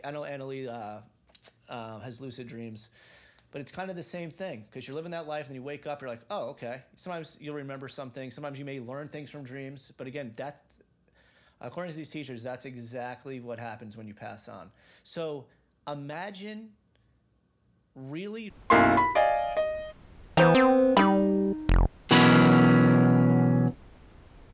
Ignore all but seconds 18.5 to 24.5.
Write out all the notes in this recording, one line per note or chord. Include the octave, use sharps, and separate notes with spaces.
B1 F#2 A#3 E4 F5 C6
B5
D5 D#5 F5 G#5
D#5
E3 B3 C5 A#5
C4
G3 D#4 B5
F1
B2 E3 F#3 C#4 A#4 B5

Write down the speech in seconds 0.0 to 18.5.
I know Annalie uh, uh, has lucid dreams, but it's kind of the same thing because you're living that life and you wake up, you're like, oh, okay. Sometimes you'll remember something. Sometimes you may learn things from dreams, but again, that according to these teachers, that's exactly what happens when you pass on. So imagine really